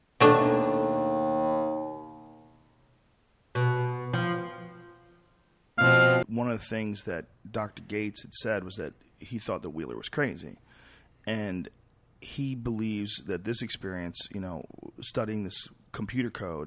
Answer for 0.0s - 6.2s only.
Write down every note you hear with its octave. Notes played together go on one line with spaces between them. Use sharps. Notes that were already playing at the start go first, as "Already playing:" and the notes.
D#2 B2 A3 D4
B2
F3
B2 F3 C4 F5